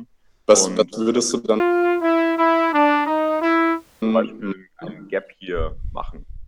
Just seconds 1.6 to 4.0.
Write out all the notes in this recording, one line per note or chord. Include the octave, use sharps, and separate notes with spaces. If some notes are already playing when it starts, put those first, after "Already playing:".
Already playing: F4
E4
E4
D4
D#4
E4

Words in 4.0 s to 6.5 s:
Zum Beispiel ein Gap hier machen.